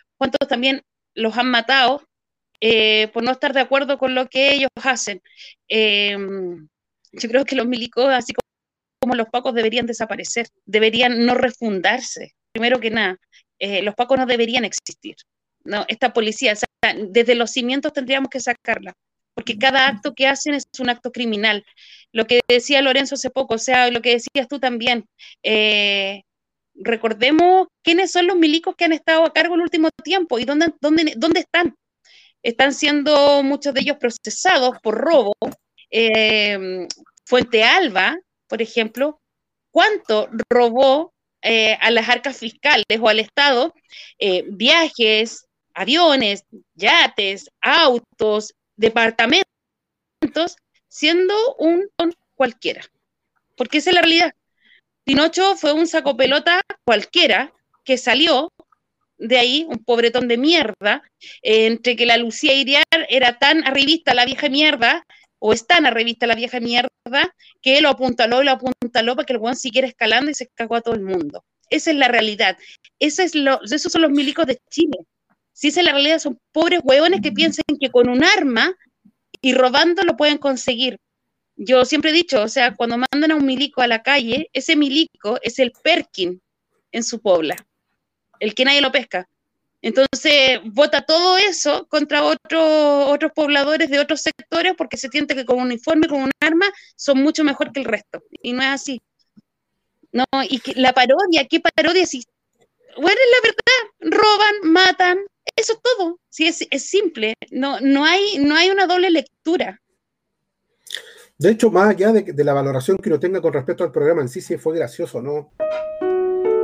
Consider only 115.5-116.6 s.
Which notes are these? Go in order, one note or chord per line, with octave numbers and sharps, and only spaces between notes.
D#5
F#4
A4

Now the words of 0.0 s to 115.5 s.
cuántos también los han matado eh, por no estar de acuerdo con lo que ellos hacen. Em, yo creo que los milicos, así como los pacos, deberían desaparecer, deberían no refundarse. Primero que nada, eh, los pacos no deberían existir. No, esta policía, desde los cimientos tendríamos que sacarla, porque cada acto que hacen es un acto criminal. Lo que decía Lorenzo hace poco, o sea, lo que decías tú también. Eh, recordemos quiénes son los milicos que han estado a cargo el último tiempo y dónde, dónde, dónde están están siendo muchos de ellos procesados por robo. Eh, Fuente Alba, por ejemplo, ¿cuánto robó eh, a las arcas fiscales o al Estado eh, viajes, aviones, yates, autos, departamentos, siendo un cualquiera? Porque esa es la realidad. Pinocho fue un saco pelota cualquiera que salió de ahí, un pobretón de mierda, entre que la Lucía Iriar era tan arribista la vieja mierda, o es tan arribista la vieja mierda, que lo apuntaló y lo apuntaló para que el guan siguiera escalando y se cagó a todo el mundo. Esa es la realidad. Esos son los milicos de Chile. Si esa es la realidad, son pobres hueones que piensan que con un arma y robando lo pueden conseguir. Yo siempre he dicho, o sea, cuando mandan a un milico a la calle, ese milico es el Perkin en su pobla el que nadie lo pesca. Entonces, vota todo eso contra otros otros pobladores de otros sectores porque se siente que con un uniforme, con un arma, son mucho mejor que el resto. Y no es así. No, y que la parodia, ¿qué parodia? Si, bueno, es la verdad, roban, matan, eso es todo. Sí, es, es simple. No, no, hay, no hay una doble lectura. De hecho, más allá de, la valoración que uno tenga con respecto al programa en sí, si fue gracioso, ¿no?